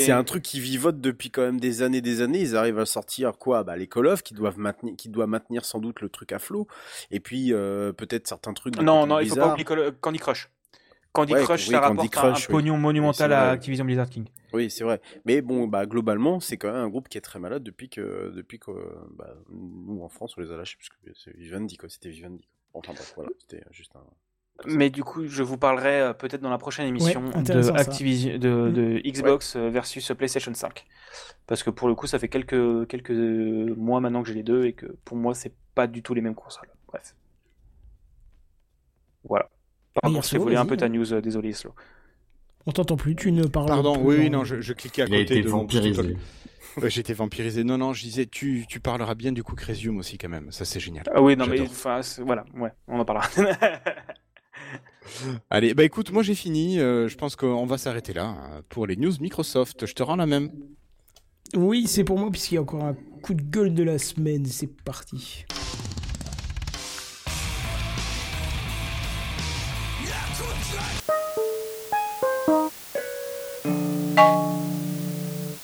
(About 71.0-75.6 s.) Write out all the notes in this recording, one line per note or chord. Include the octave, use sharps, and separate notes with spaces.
D#5
A4
G#5
C5
D#4
B4 C#5
D3 F3
D#5 G#5 C#6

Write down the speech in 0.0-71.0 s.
C'est un truc qui vivote depuis quand même des années, des années. Ils arrivent à sortir quoi Bah les Call of qui doivent maintenir, qui doivent maintenir sans doute le truc à flot. Et puis euh, peut-être certains trucs. Non, non, il faut pas oublier Candy Crush. Candy Ouais, Crush, oui, ça Candy rapporte Crush, un oui. pognon monumental Oui, à. Activision Blizzard King. Oui, c'est vrai. Mais bon, bah globalement, c'est quand même un groupe qui est très malade depuis que depuis que bah, nous en France on les a lâchés parce que c'est Vivendi quoi. C'était Vivendi. Enfin bref, voilà, c'était juste un. Mais du coup, je vous parlerai euh, peut-être dans la prochaine émission Ouais, de. Activision, Mm. de Xbox versus PlayStation 5. Parce que pour le coup, ça fait quelques, quelques mois maintenant que j'ai les deux et que pour moi, c'est pas du tout les mêmes consoles. Bref. Voilà. Par contre, Slow, volé un peu ta news, euh, désolé Slow. On t'entend plus, tu ne parles Pardon, plus oui, non, je, je cliquais à Il a côté été de vampirisé. Ouais, j'ai été vampirisé. Non, non, je disais, tu, tu parleras bien du coup Cresium aussi quand même. Ça, c'est génial. Ah oui, non, mais enfin, voilà, ouais, on en parlera. Allez, bah écoute, moi j'ai fini. euh, je pense qu'on va s'arrêter là hein, pour les news Microsoft. Je te rends la même. Oui, c'est pour moi, puisqu'il y a encore un coup de gueule de la semaine. C'est parti.